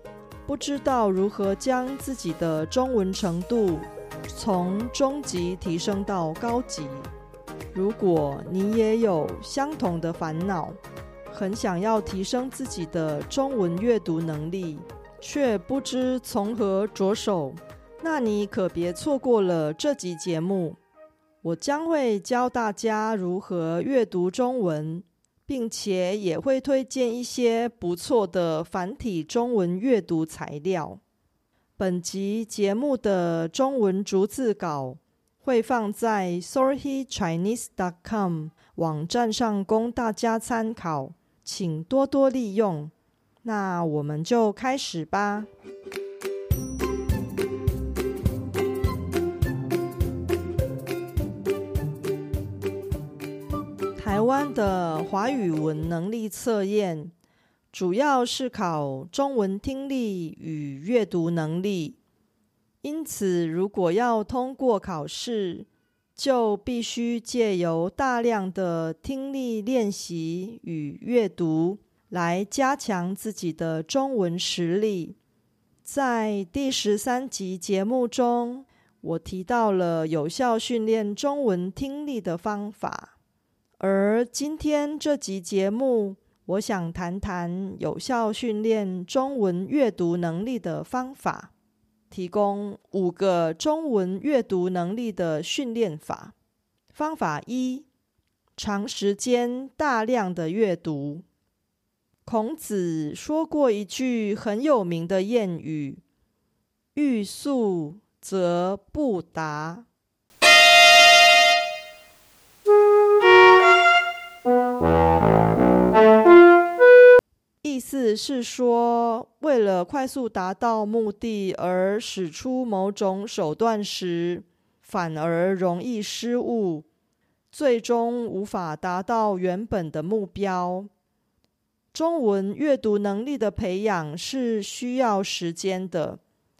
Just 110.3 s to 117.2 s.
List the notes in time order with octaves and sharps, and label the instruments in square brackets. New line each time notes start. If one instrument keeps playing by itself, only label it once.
[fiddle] D#5 F5
[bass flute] G#4
[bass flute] F#4 [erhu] A#4
[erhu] F5
[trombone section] B3
E2
A1
B1
A3
F4
[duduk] B4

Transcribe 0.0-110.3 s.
不知道如何将自己的中文程度从中级提升到高级。如果你也有相同的烦恼，很想要提升自己的中文阅读能力，却不知从何着手，那你可别错过了这集节目。我将会教大家如何阅读中文。并且也会推荐一些不错的繁体中文阅读材料。本集节目的中文逐字稿 会放在 sorrychinese.com 网站上供大家参考，请多多利用。那我们就开始吧。台湾的华语文能力测验主要是考中文听力与阅读能力，因此如果要通过考试，就必须借由大量的听力练习与阅读来加强自己的中文实力。在第十三集节目中，我提到了有效训练中文听力的方法。而今天这集节目，我想谈谈有效训练中文阅读能力的方法，提供五个中文阅读能力的训练法。方法一：长时间大量的阅读。孔子说过一句很有名的谚语：“欲速则不达。”